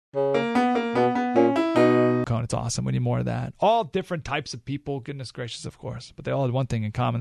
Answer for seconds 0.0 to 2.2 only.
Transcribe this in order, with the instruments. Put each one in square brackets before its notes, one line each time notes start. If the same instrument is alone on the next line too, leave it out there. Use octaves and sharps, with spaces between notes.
[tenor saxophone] C#3
[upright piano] A#3
B3
A#3
[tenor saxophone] B2 [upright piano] B3
[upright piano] B3
[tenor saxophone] A#2 [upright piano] C#4
[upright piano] E4
[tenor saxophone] B2 [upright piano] D#4